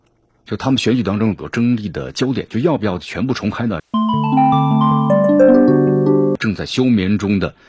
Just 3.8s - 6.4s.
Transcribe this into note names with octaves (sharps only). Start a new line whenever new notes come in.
A3 C6
D3 B5
A5
C4 G5
D3 D6
A3
C6
D3
G3 D5
D4 D5
C5
B3
G4
D3 F#4
G3
D4 G4